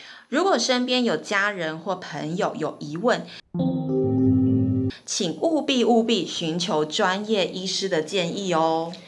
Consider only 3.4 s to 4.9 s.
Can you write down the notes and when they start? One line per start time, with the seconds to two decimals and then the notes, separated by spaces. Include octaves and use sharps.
3.55 F3
3.59 D#3 C4
3.89 G4
4.04 A2
4.18 G4
4.25 G2
4.46 A2 G3